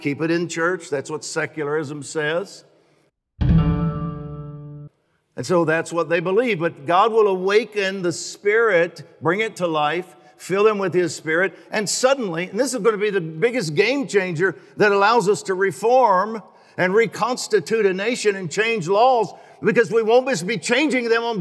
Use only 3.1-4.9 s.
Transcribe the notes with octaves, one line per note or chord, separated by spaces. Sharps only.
D3
E3
D3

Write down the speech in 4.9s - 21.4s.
And so that's what they believe. But God will awaken the spirit, bring it to life, fill them with His Spirit, and suddenly, and this is going to be the biggest game changer that allows us to reform and reconstitute a nation and change laws because we won't just be changing them on